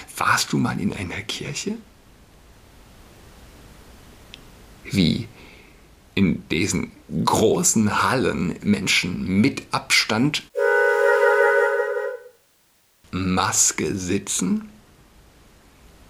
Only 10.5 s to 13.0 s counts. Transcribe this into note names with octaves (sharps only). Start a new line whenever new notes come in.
G#4 A#4 B4 C#5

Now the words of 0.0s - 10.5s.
Warst du mal in einer Kirche? Wie in diesen großen Hallen Menschen mit Abstand,